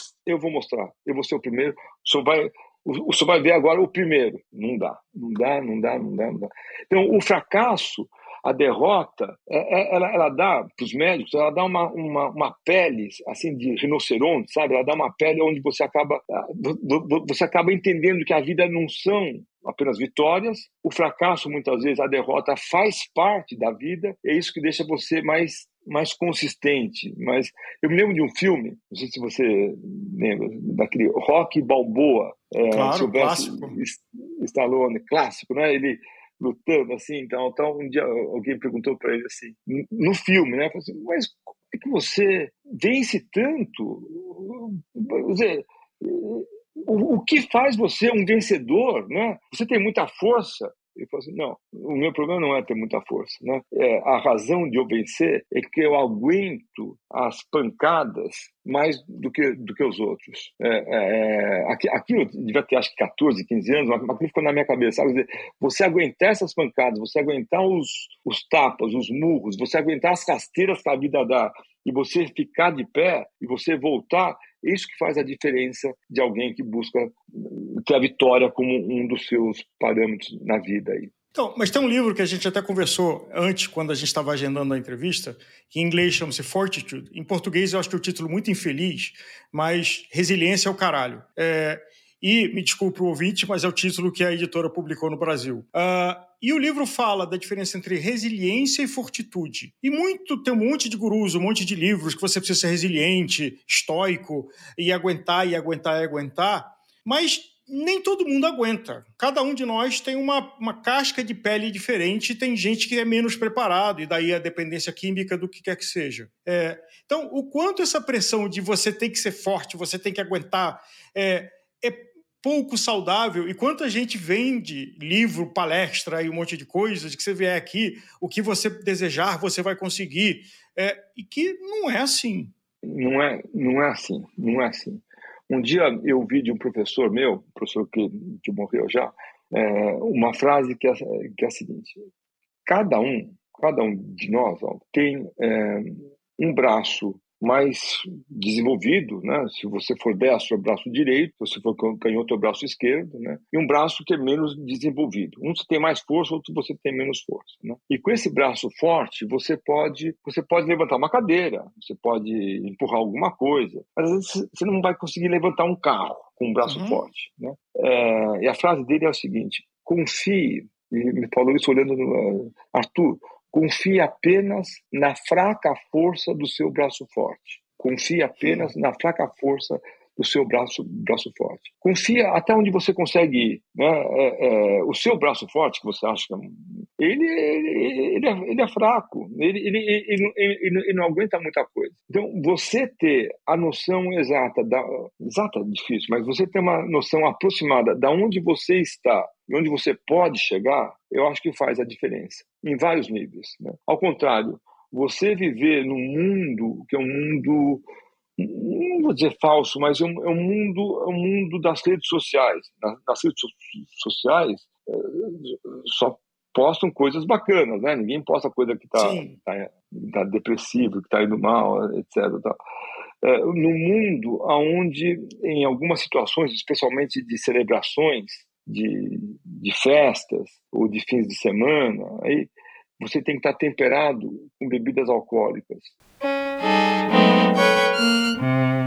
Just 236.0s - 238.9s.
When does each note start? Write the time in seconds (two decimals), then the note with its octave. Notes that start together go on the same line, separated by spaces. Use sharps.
236.21 C#4
236.61 G3 D#4 G#4 A4
237.09 F#3 G#3 A3 B3 C4 D#4
237.56 A4 B4 C#5 G5 C#6
237.95 A#3 F6 F#6
238.37 C3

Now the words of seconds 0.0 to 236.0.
Eu vou mostrar, eu vou ser o primeiro, o senhor vai... O, o senhor vai ver agora o primeiro. Não dá, não dá, não dá, não dá, não dá. Então, o fracasso a derrota, é, é, ela, ela dá para os médicos, ela dá uma, uma, uma, pele assim de rinoceronte, sabe? Ela dá uma pele onde você acaba ah, você acaba entendendo que a vida não são apenas vitórias, o fracasso muitas vezes, a derrota faz parte da vida. É isso que deixa você mais mais consistente, mas eu me lembro de um filme, não sei se você lembra, daquele Rock Balboa, é, claro, clássico. Stallone, clássico, né? Ele lutando assim, então, então um dia alguém perguntou para ele assim, no filme, né, assim, mas como é que você vence tanto? Dizer, o, o que faz você um vencedor, né? Você tem muita força, ele falou assim: não, o meu problema não é ter muita força. Né? É, a razão de eu vencer é que eu aguento as pancadas mais do que, do que os outros. É, é, aqui, aqui eu devia ter acho que 14, 15 anos, mas aquilo ficou na minha cabeça. Sabe? Você aguentar essas pancadas, você aguentar os, os tapas, os murros, você aguentar as rasteiras que a vida dá, e você ficar de pé e você voltar, é isso que faz a diferença de alguém que busca ter a vitória como um dos seus parâmetros na vida aí. Então, mas tem um livro que a gente até conversou antes, quando a gente estava agendando a entrevista, que em inglês chama-se Fortitude. Em português eu acho que é um título muito infeliz, mas Resiliência é o caralho. É, e, me desculpe o ouvinte, mas é o título que a editora publicou no Brasil. Uh, e o livro fala da diferença entre resiliência e fortitude. E muito tem um monte de gurus, um monte de livros que você precisa ser resiliente, estoico, e aguentar, e aguentar, e aguentar. Mas nem todo mundo aguenta. Cada um de nós tem uma, uma casca de pele diferente, tem gente que é menos preparado, e daí a dependência química do que quer que seja. É, então, o quanto essa pressão de você tem que ser forte, você tem que aguentar, é, é pouco saudável. E quanta gente vende livro, palestra e um monte de coisas, de que você vier aqui, o que você desejar, você vai conseguir. É, e que não é assim. Não é, não é assim, não é assim. Um dia eu vi de um professor meu, professor que, que morreu já, é, uma frase que é, que é a seguinte: cada um, cada um de nós ó, tem é, um braço mais desenvolvido, né? Se você for destro, é o braço direito, se for canhoto, é o braço esquerdo, né? E um braço que é menos desenvolvido. Um você tem mais força, outro você tem menos força, né? E com esse braço forte, você pode, você pode levantar uma cadeira, você pode empurrar alguma coisa, mas às vezes você não vai conseguir levantar um carro com um braço uhum. forte, né? É, e a frase dele é o seguinte: confie. Ele me falou isso olhando no Arthur. Confie apenas na fraca força do seu braço forte. Confie apenas na fraca força do seu braço, braço forte. Confia até onde você consegue ir. Né? É, é, o seu braço forte, que você acha que é ele, ele, ele, é, ele é fraco, ele, ele, ele, ele, não aguenta muita coisa. Então, você ter a noção exata, da, exata é difícil, mas você ter uma noção aproximada da onde você está e onde você pode chegar, eu acho que faz a diferença, em vários níveis. Né? Ao contrário, você viver num mundo que é um mundo não vou dizer falso, mas é um, é um mundo, é um mundo das redes sociais. Nas, redes sociais é, só postam coisas bacanas, né? Ninguém posta coisa que está tá, tá depressivo, que está indo mal, etc. É, no mundo onde, em algumas situações, especialmente de celebrações, de, de festas ou de fins de semana, aí você tem que estar tá temperado com bebidas alcoólicas